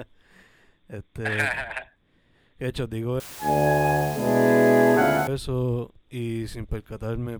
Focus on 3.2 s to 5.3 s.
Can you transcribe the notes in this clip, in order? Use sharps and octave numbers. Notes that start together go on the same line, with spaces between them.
D2 G#5
B2 G#3 D4 E4 G#4
D2 C#3 A3 F4 F#5